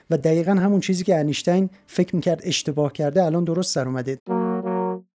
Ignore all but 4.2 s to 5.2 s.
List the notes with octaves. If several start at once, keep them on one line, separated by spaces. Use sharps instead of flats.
F#3 A#3
F#3 A#3